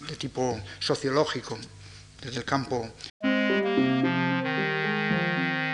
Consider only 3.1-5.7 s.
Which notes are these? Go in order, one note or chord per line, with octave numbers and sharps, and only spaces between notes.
G#3 C4
G3
A#3
C3
C3 F3
C4
D#3
G3
G#3
F3
C4